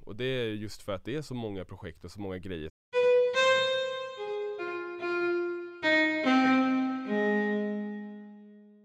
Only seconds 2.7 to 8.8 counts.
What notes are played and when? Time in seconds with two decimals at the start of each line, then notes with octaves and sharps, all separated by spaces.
2.93 B4
3.34 C5
4.17 G#4
4.58 F4
5.00 F4
5.83 D#4
6.24 C4
7.06 G#3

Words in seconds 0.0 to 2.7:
Och det är just för att det är så många projekt och så många grejer